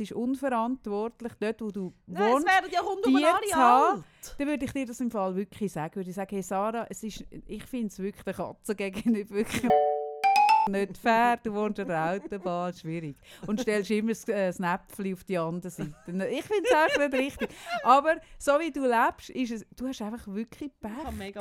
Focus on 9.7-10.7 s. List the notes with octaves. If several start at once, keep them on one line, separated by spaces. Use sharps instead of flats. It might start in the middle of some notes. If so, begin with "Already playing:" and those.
Already playing: A4 D5 F#5
G5
G#5
A5